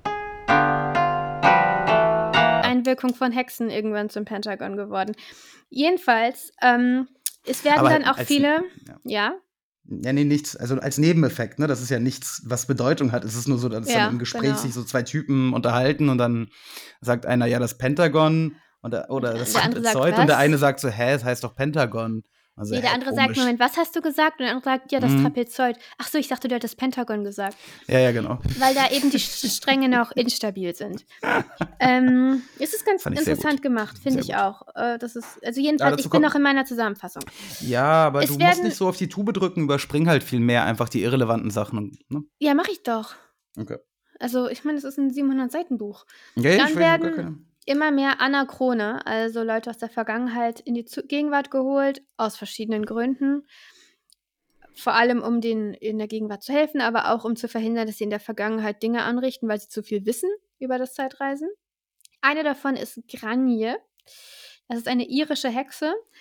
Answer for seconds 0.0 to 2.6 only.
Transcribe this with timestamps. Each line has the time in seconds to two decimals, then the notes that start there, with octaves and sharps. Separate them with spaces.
0.05 G#4
0.48 D3 B3 F4 G4
0.95 F4
1.43 F3 G3 F#4 B4
1.87 E3 A3
2.33 E3 A#3 F5 F#5 A#5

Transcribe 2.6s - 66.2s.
Einwirkung von Hexen irgendwann zum Pentagon geworden. Jedenfalls, ähm, es werden Aber dann auch als- viele, ja. ja, Ja, nee, nichts, also als Nebeneffekt, ne? Das ist ja nichts, was Bedeutung hat. Es ist nur so, dass Ja, dann im Gespräch genau. sich so zwei Typen unterhalten und dann sagt einer, ja, das Pentagon und der, oder das Der andere sagt, Zeug und der eine sagt so, hä, es heißt doch Pentagon. Also, nee, der andere sagt, komisch. Moment, was hast du gesagt? Und der andere sagt, ja, das Mhm. Trapezoid. Ach so, ich dachte, du hättest Pentagon gesagt. Ja, ja, genau. Weil da eben die Stränge noch instabil sind. ähm, es ist ganz interessant gemacht, finde ich auch. Äh, das ist, also jedenfalls, dazu ich bin noch in meiner Zusammenfassung. Ja, aber Es du musst werden- nicht so auf die Tube drücken, überspring halt viel mehr einfach die irrelevanten Sachen. Ne? Ja, mache ich doch. Okay. Also, ich meine, es ist ein 700-Seiten-Buch. Ja, Dann ich will werden-. Immer mehr Anachrone, also Leute aus der Vergangenheit in die Gegenwart geholt, aus verschiedenen Gründen. Vor allem, um denen in der Gegenwart zu helfen, aber auch um zu verhindern, dass sie in der Vergangenheit Dinge anrichten, weil sie zu viel wissen über das Zeitreisen. Eine davon ist Granje. Das ist eine irische Hexe